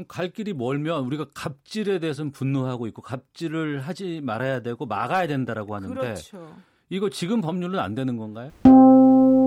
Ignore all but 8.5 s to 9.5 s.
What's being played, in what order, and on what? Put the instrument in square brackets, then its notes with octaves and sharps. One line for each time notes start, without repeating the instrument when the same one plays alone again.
[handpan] C4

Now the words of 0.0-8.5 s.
갈 길이 멀면 우리가 갑질에 대해서는 분노하고 있고 갑질을 하지 말아야 되고 막아야 된다라고 하는데 그렇죠. 이거 지금 법률은 안 되는 건가요?